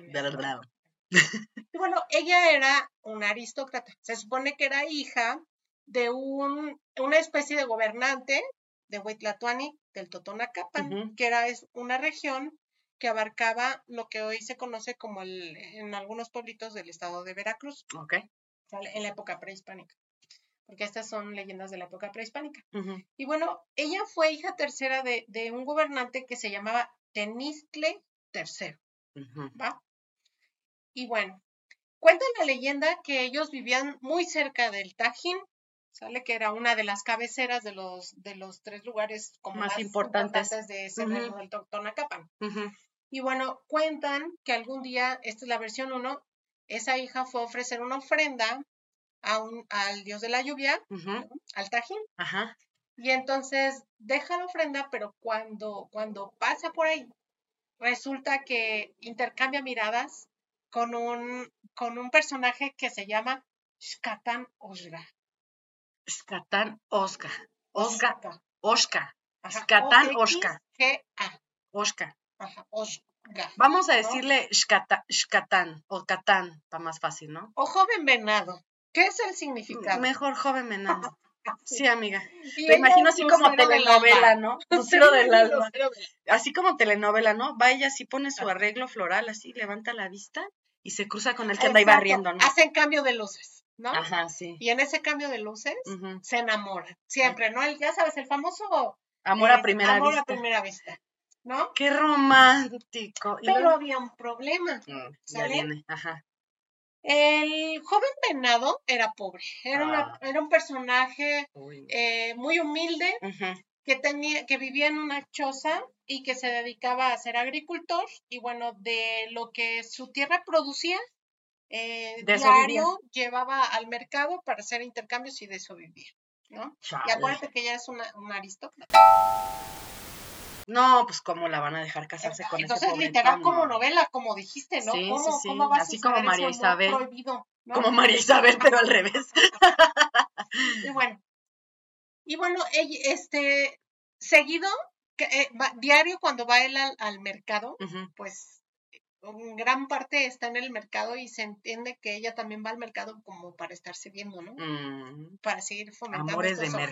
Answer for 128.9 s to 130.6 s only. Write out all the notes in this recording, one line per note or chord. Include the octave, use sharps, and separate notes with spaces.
E5 G5 A5 E6